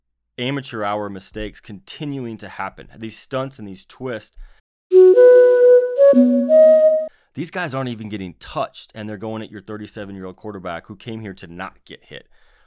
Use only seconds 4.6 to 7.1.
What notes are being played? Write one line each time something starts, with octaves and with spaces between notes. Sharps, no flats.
F#4
B4
C#5
B3
D#5